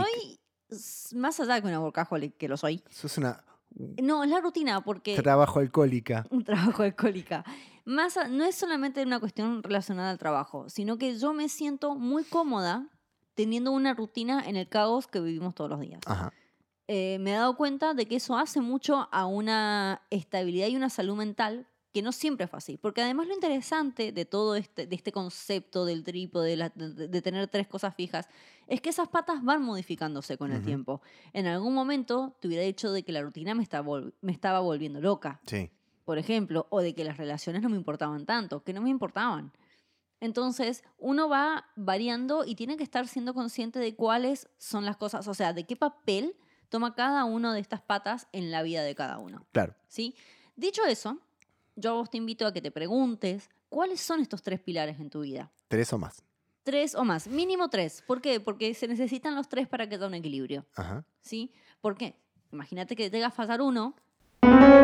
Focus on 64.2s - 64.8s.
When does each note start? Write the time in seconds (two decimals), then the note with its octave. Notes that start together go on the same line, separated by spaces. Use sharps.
64.43 B3
64.51 C4
64.61 C#4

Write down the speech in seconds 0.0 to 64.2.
Soy, s- más allá que una workaholic, que lo soy. Sos una No, es la rutina, porque trabajo alcohólica. un trabajo alcohólica. Más no es solamente una cuestión relacionada al trabajo, sino que yo me siento muy cómoda teniendo una rutina en el caos que vivimos todos los días. Ajá. Eh, me he dado cuenta de que eso hace mucho a una estabilidad y una salud mental que no siempre fue así. Porque además lo interesante de todo este, de este concepto del trípode, de, la- de- de tener tres cosas fijas, es que esas patas van modificándose con el tiempo. En algún momento te hubiera dicho de que la rutina me, estaba vol- me estaba volviendo loca Sí. por ejemplo, o de que las relaciones no me importaban tanto, que no me importaban. Entonces, uno va variando y tiene que estar siendo consciente de cuáles son las cosas, o sea, de qué papel toma cada uno de estas patas en la vida de cada uno. Claro. ¿sí? Dicho eso, yo a vos te invito a que te preguntes cuáles son estos tres pilares en tu vida. Tres o más. Tres o más, mínimo tres. ¿Por qué? Porque se necesitan los tres para que haya un equilibrio. Ajá. ¿sí? ¿Por qué? Imagínate que te haga fallar uno